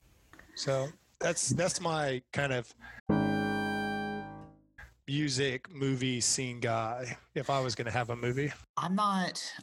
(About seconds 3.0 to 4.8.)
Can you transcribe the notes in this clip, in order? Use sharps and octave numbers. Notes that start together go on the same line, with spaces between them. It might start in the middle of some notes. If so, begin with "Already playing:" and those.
G#1 G#3 C#4 G5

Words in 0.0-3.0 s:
So that's that's my kind of